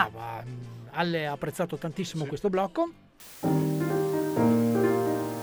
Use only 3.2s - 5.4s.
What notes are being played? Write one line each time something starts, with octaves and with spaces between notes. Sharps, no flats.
D#3 G3 C4
F4
G4
D#4
A#2 A#3 D#4
G4
F4
D#4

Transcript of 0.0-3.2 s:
che brava. Alle ha apprezzato tantissimo questo blocco.